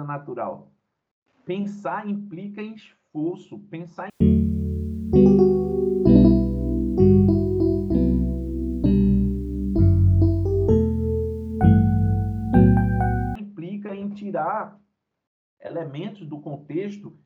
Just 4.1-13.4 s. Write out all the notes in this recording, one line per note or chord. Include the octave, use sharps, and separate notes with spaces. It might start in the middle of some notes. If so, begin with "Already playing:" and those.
E2 D3 F#3 A3
D2 D3 G3 B3 F#4
G4
F#4
B1 B2 G3 B3 E4
D4
E4
A1 G2 D3 G3 F#4
E4
E4
C2 C3 F#3 B3 E4
C2 B2 G3 D4
G1 F#2 D3 E4
E4
G4
E2 B2 A3 A4
A1 G2 E3 A3 F#5
B1 A2 F#3 B3 G5
G5
F#5